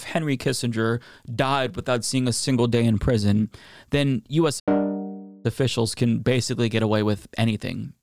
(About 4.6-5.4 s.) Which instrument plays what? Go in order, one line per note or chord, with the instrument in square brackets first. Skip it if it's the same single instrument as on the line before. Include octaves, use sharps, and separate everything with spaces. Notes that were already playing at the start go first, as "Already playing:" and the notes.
[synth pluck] G3 D4 A#4 D#5 F#5